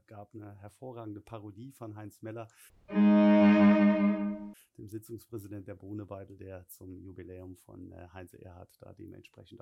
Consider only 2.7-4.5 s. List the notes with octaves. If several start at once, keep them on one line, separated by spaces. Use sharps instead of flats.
G#3 D#4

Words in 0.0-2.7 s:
gab eine hervorragende Parodie von Heinz Meller,